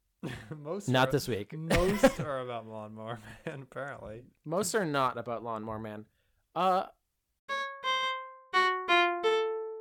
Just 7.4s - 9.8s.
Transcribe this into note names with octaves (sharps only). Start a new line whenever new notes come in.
C#5
C5
F#4
F4
A4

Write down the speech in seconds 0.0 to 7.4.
Most not are, this week Most are about Lawnmower Man, apparently. Most are not about Lawnmower Man. Uh,